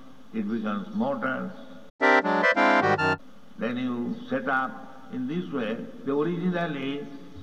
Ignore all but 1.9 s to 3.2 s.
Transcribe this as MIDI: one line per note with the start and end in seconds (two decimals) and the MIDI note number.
2.02 2.19 60
2.02 2.19 62
2.02 2.19 67
2.02 2.19 70
2.02 2.19 74
2.02 2.19 76
2.24 2.42 54
2.24 2.42 56
2.24 2.42 62
2.43 2.51 71
2.43 2.51 72
2.43 2.51 74
2.43 2.51 76
2.43 2.51 84
2.56 2.80 56
2.56 2.80 60
2.56 2.80 62
2.56 2.80 64
2.56 2.80 77
2.56 2.80 79
2.82 2.94 44
2.82 2.94 51
2.82 2.94 55
2.82 2.94 66
2.82 2.94 67
2.98 3.13 42
2.98 3.13 51
2.98 3.13 81
2.98 3.13 89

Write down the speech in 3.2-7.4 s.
Then you set up in this way. The originally